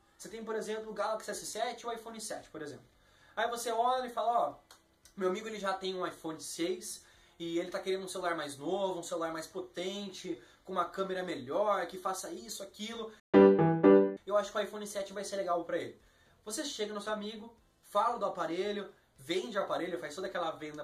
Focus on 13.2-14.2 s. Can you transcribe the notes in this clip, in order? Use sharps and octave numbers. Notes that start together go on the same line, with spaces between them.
G3 D4 G4 B4
E3
G3 D4 G4 B4